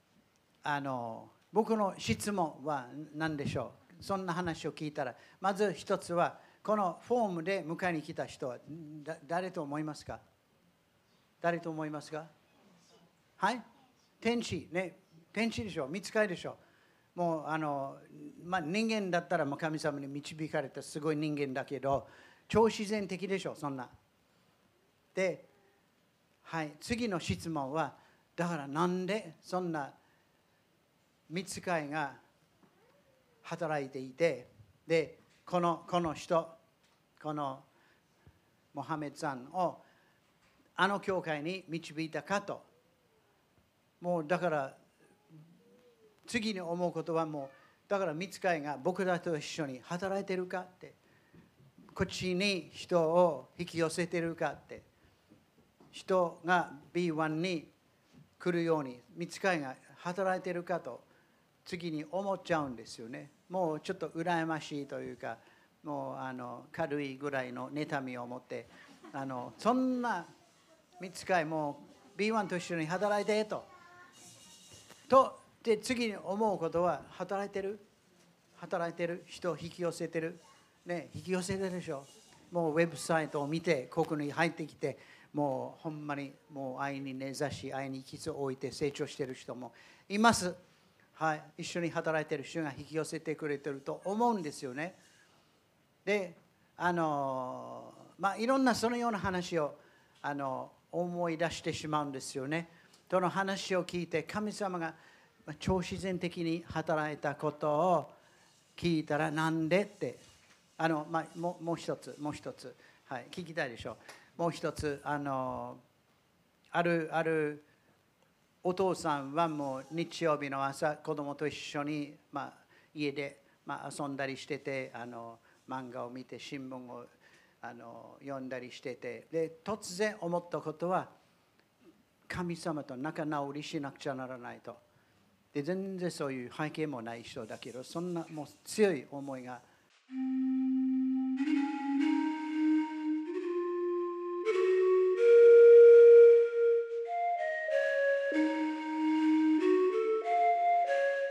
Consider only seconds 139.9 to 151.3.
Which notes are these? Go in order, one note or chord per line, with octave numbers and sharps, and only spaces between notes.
C4
C#4
D#4
C#4
D#4
F4
F#4
F4
A4
F#4
A#4
F5
D#5
C#5
D#4
F#4
A4
F5
C#5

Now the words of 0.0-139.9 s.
あの僕の質問は何でしょう？そんな話を聞いたらまず一つはこのフォームで迎えに来た人は誰と思いますか？誰と思いますか？はい？天使ね。天使でしょ見つかりでしょもうあの、まあ、人間だったら神様に導かれたすごい人間だけど超自然的でしょそんな。で、はい、次の質問はだからなんでそんな見つかいが働いていてでこのこの人このモハメドさんをあの教会に導いたかと。もうだから次に思うことはもうだから見つかいが僕らと一緒に働いてるかって。こっちに人を引き寄せてるかって。人が B1 に 来るように見つかいが働いてるかと。次に思っちゃうんですよね。もうちょっと羨ましいというかもうあの軽いぐらいの妬みを持ってあのそんな見つかいも う B1 と一緒に働いてと。とで次に思うことは働いてる？働いてる人を引き寄せてる？ね引き寄せてるでしょ。もうウェブサイトを見てここに入ってきてもうほんまにもう愛に根ざし愛に基礎を置いて成長してる人もいます。はい、一緒に働いてる人が引き寄せてくれてると思うんですよね。であのまあいろんなそのような話をあの思い出してしまうんですよね。その話を聞いて神様が超自然的に働いたことを聞いたらなんでって。あの、まあ、ももう一つもう一つ、はい、聞きたいでしょう。もう一つあのあるあるお父さんはもう日曜日の朝子供と一緒に、まあ、家で、まあ、遊んだりしててあの漫画を見て新聞をあの読んだりしてて。で突然思ったことは神様と仲直りしなくちゃならないと。で全然そういう背景もない人だけどそんなもう強い思いが